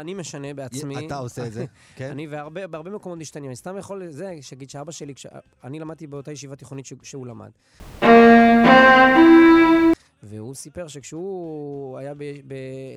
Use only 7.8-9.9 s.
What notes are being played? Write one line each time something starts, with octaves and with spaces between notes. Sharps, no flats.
A#3
C4
E4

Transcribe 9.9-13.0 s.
והוא סיפר שכשהוא היה ב... ב...